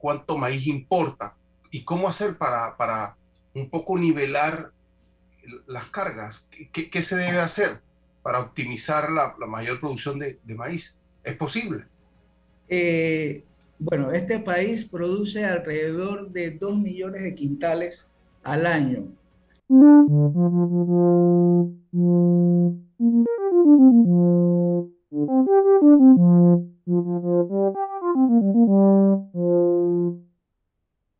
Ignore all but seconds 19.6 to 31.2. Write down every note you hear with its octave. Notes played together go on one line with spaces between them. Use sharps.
C4
D4
D3
F3
F3
F3
F3
F3
A#3
A#3
A#4
G4
F4
D4
C4
A#3
F3
D3
C4
G4
G4
D4
C4
F3
F3
F3
F3
G3
G4
G4
F4
C4
A#3
G3
A#3
G3
F3